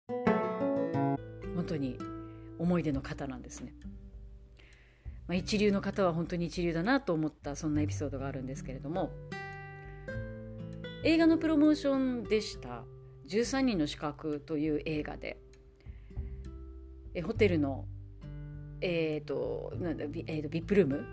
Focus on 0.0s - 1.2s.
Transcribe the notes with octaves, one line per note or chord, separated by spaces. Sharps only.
B3
F#3 A3
F#3
C#4
E3
C#3